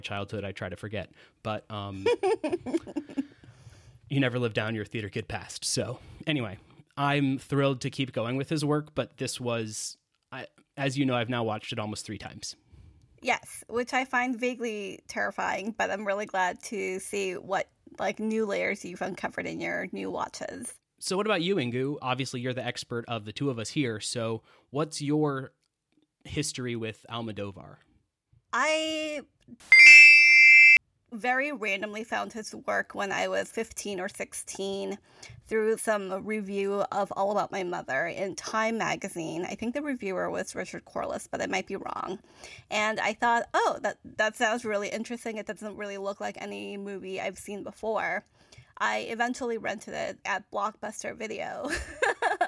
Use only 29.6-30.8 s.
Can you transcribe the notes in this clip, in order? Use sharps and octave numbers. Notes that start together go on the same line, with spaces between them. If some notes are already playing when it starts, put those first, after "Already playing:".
C7
D7
E7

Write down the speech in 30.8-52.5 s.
very randomly found his work when I was 15 or 16 through some review of All About My Mother in Time magazine. I think the reviewer was Richard Corliss, but I might be wrong. And I thought, oh, that, that sounds really interesting. It doesn't really look like any movie I've seen before. I eventually rented it at Blockbuster Video.